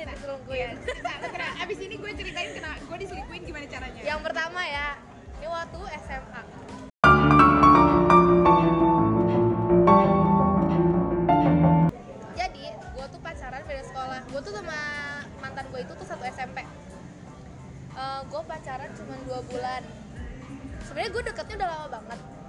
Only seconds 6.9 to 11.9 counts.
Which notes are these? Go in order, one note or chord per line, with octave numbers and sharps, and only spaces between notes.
D2 D6 F6
D3
D6
D3 C#6 E6
D3
C#6
A#1 A#5 D6
A#1
F3 A#5 D6
A#1
E3 A5 C#6
E3
E3
A2
A#1
A#2
F3
A#1
G3 A5 C#6
E2
G3
E2
A1
F3
A1
F3
D3 F5 A5
E2
E2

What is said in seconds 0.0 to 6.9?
Iya, diselingkuhin kena- Abis ini gue ceritain kena gue diselingkuhin gimana caranya. yang pertama ya ini waktu SMA